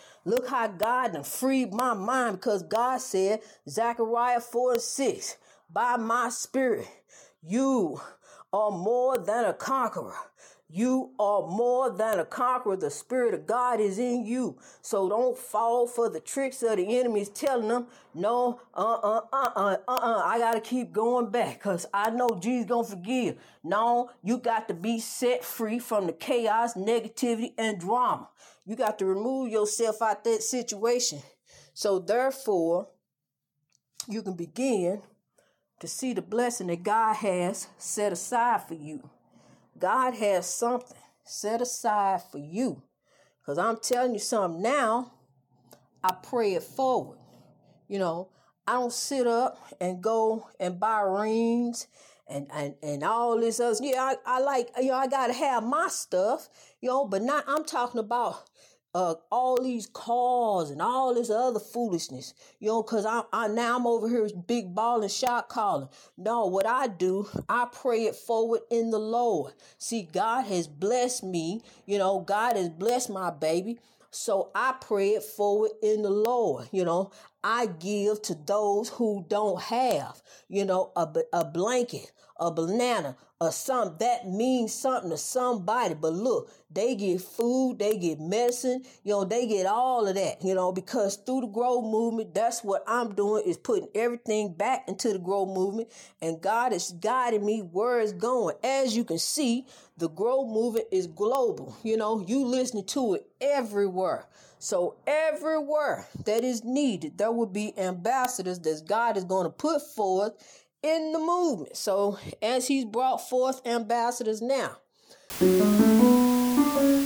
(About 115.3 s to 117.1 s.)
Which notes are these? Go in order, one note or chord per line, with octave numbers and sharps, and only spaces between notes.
F#3
G#3
A3
B3
D4
C#4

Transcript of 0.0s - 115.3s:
Look how God done freed my mind because God said, Zechariah 4 and 6, by my spirit, you are more than a conqueror. You are more than a conqueror. The Spirit of God is in you. So don't fall for the tricks of the enemies telling them, no, uh, uh, uh, uh, uh, uh, I gotta keep going back because I know Jesus gonna forgive. No, you got to be set free from the chaos, negativity, and drama. You got to remove yourself out that situation. So therefore, you can begin to see the blessing that God has set aside for you. God has something set aside for you. Because I'm telling you something now, I pray it forward. You know, I don't sit up and go and buy rings and and, and all this other. Yeah, I, I like, you know, I got to have my stuff, you know, but not, I'm talking about uh, all these calls and all this other foolishness, you know, cause I, I now I'm over here big ball and shot calling. No, what I do, I pray it forward in the Lord. See, God has blessed me, you know, God has blessed my baby. So I pray it forward in the Lord. You know, I give to those who don't have, you know, a, a blanket, a banana, or something that means something to somebody. But look, they get food, they get medicine, you know, they get all of that, you know, because through the grow movement, that's what I'm doing is putting everything back into the grow movement. And God is guiding me where it's going. As you can see, the grow movement is global. You know, you listening to it everywhere. So everywhere that is needed, there will be ambassadors that God is going to put forth in the movement. So as he's brought forth ambassadors now.